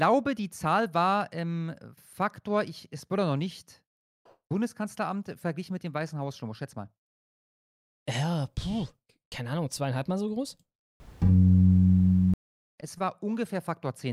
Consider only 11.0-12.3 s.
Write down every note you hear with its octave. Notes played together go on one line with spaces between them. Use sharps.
F#2